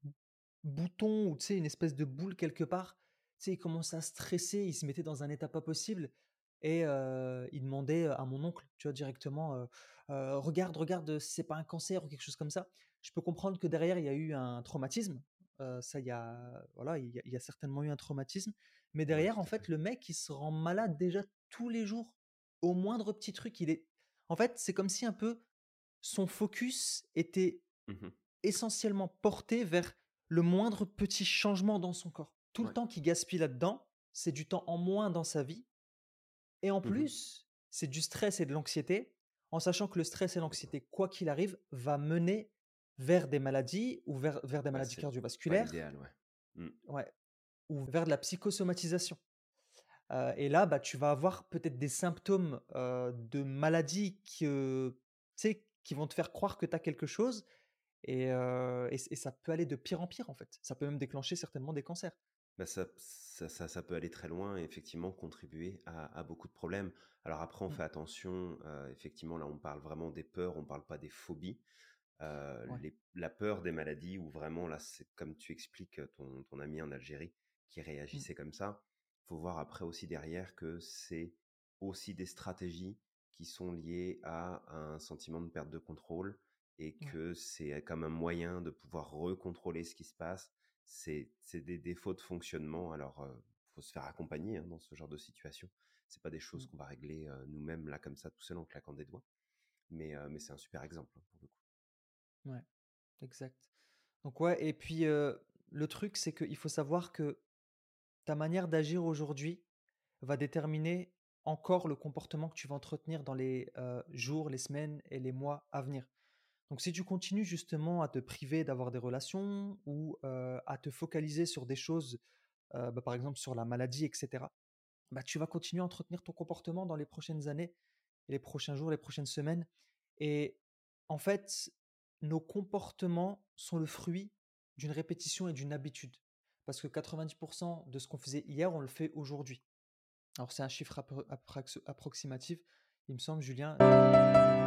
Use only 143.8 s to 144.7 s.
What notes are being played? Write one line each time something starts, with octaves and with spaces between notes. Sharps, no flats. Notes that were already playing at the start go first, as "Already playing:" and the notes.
Already playing: C3 G3 D4 E5
E5
E5
E5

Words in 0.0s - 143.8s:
bouton ou tu sais, une espèce de boule quelque part, sais, il commençait à stresser, il se mettait dans un état pas possible et il demandait, à mon oncle, tu vois, directement, «Regarde, regarde, si c'est pas un cancer ou quelque chose comme ça». Je peux comprendre que derrière, il y a eu un traumatisme, ça, il y a voilà, il y a il y a certainement eu un traumatisme, mais derrière, en fait, le mec, il se rend malade déjà tous les jours, au moindre petit truc. Il est en fait, c'est comme si un peu son focus était Mmh essentiellement porté vers le moindre petit changement dans son corps. Tout le temps qu'il gaspille là-dedans, c'est du temps en moins dans sa vie et en Mmh plus, c'est du stress et de l'anxiété, en sachant que le stress et l'anxiété, quoi qu'il arrive, va mener vers des maladies ou vers vers des Bah, maladies cardiovasculaires, ouais. Mmh. ou vers de la psychosomatisation. Heu et là, bah, tu vas avoir peut-être des symptômes, heu, de maladies tu sais, qui vont te faire croire que tu as quelque chose et et ça peut aller de pire en pire, en fait. Ça peut même déclencher certainement des cancers. Bah, ça ça ça ça peut aller très loin et effectivement contribuer à à beaucoup de problèmes. Alors après, on Mmh, fait attention, heu, effectivement, là, on parle vraiment des peurs, on parle pas des phobies. Ouais. les la peur des maladies où vraiment là, c'est comme tu expliques, heu, ton ton ami en Algérie qui Mmh, réagissait comme ça. Faut voir après aussi derrière que c'est aussi des stratégies qui sont liées à un sentiment de perte de contrôle et ouais. que c'est comme un moyen de pouvoir recontrôler ce qui se passe. C'est des défauts de fonctionnement. Alors, heu, faut se faire accompagner, hein, dans ce genre de situation. C'est pas des choses Mmh, qu'on va régler, nous-mêmes là comme ça tout seul en claquant des doigts. Mais, c'est un super exemple, hein, pour le coup. ouais, exact. Donc ouais et puis, le truc, c'est qu'il faut savoir que ta manière d'agir aujourd'hui va déterminer encore le comportement que tu vas entretenir dans les, jours, les semaines et les mois à venir. Donc si tu continues justement à te priver d'avoir des relations ou, heu, à te focaliser sur des choses, heu, bah, par exemple sur la maladie et cetera, bah, tu vas continuer à entretenir ton comportement dans les prochaines années, les prochains jours, les prochaines semaines et en fait, nos comportements sont le fruit d'une répétition et d'une habitude. Parce que 90% de ce qu'on faisait hier, on le fait aujourd'hui. Alors c'est un chiffre appro approx approximatif, il me semble, Julien.